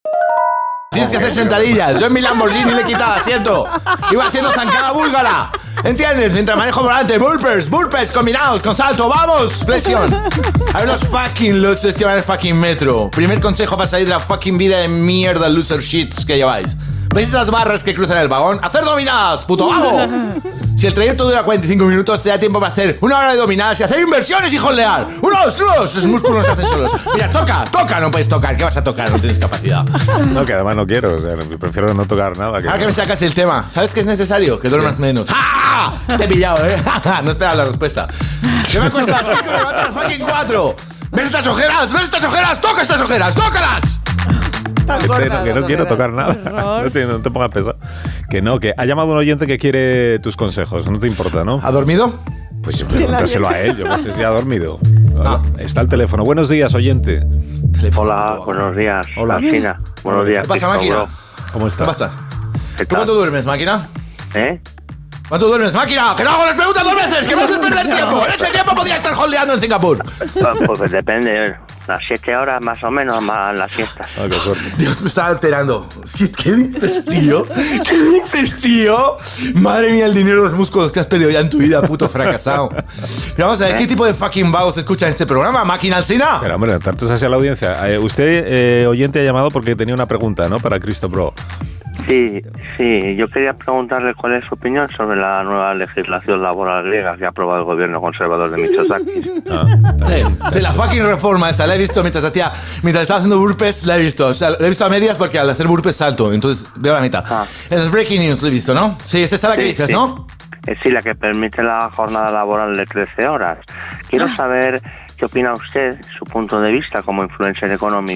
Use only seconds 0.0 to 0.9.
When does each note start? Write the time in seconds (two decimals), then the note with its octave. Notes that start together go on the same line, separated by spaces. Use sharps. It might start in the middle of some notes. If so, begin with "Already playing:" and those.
0.05 D#5
0.13 F5
0.21 F#6
0.29 A#5
0.37 B5